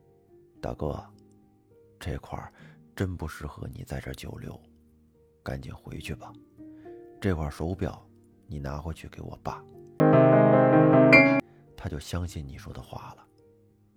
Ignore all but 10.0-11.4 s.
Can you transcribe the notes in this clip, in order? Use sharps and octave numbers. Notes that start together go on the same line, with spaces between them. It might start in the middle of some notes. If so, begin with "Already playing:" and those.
Already playing: D#3 G#3 C4
C3
G#3
C4
D#3
C3
C#4 C7 D7